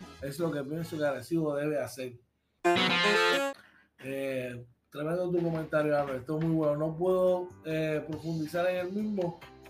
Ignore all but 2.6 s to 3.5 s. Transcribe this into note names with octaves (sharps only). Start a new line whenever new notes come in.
F3 F4
G#2 C3 F#3 B3
F3
G#3
A4
C#4